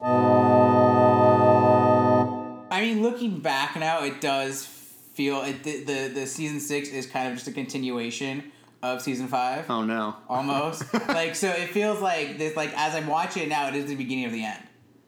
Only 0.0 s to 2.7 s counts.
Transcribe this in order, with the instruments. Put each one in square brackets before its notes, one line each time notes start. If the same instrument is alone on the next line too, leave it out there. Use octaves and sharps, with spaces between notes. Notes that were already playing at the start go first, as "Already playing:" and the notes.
[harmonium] G#2 B2 B3 D#5 A5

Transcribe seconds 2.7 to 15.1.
I mean, looking back now, it does feel it, the, the the season six is kind of just a continuation of season five, oh no. almost. like so, it feels like this. Like as I'm watching it now, it is the beginning of the end.